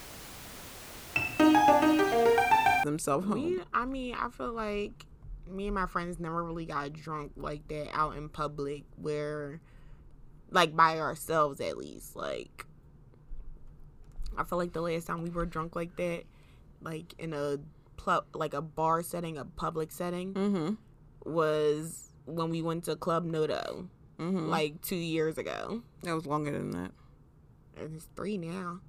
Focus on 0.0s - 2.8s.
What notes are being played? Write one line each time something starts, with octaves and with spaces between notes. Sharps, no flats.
E7
D#4
G#5
D4
D#4
G4
A#3
A#4
G5
A5
G5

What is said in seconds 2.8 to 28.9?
themselves home. We, I mean, I feel like me and my friends never really got drunk like that out in public, where, like, by ourselves at least. Like, I feel like the last time we were drunk like that, like in a pl- like a bar setting, a public setting, Mm-hmm. was when we went to Club Noto, Mm-hmm. like two years ago. that was longer than that. And it's three now.